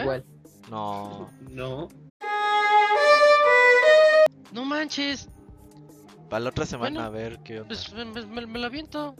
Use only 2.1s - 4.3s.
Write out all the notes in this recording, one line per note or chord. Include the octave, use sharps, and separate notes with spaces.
G#4
D5
B4
D#5